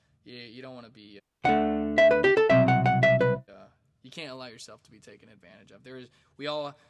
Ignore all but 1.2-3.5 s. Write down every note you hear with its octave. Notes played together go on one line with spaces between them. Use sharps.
D2 D3 A3 F#5
E5
B4
G4
A4
C2 B2 F#3 C4 E5
F#5
F#5
E5
B4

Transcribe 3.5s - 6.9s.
Uh, you can't allow yourself to be taken advantage of. There is we all.